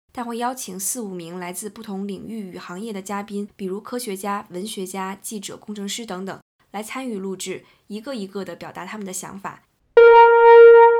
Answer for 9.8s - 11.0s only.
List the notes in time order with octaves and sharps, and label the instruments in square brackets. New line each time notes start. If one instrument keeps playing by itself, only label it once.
[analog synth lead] A#4